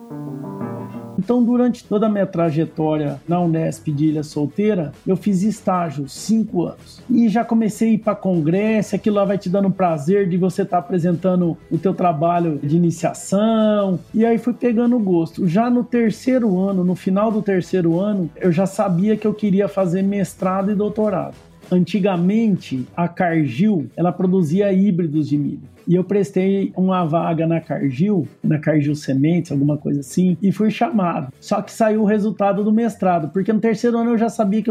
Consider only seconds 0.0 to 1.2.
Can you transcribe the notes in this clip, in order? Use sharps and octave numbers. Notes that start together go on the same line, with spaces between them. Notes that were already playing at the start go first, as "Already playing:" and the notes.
Already playing: A#3
D3
C3
G2
A#2
G2
A#2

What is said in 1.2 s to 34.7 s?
Então durante toda a minha trajetória na Unesp de Ilha Solteira, eu fiz estágio cinco anos. E já comecei a ir para congresso, aquilo lá vai te dando prazer de você estar tá apresentando o teu trabalho de iniciação. E aí fui pegando gosto. Já no terceiro ano, no final do terceiro ano, ano, eu já sabia que eu queria fazer mestrado e doutorado. Antigamente, a Cargill, ela produzia híbridos de milho. E eu prestei uma vaga na Cargill, na Cargill Sementes, alguma coisa assim, e fui chamado. Só que saiu o resultado do mestrado, porque no terceiro ano eu já sabia que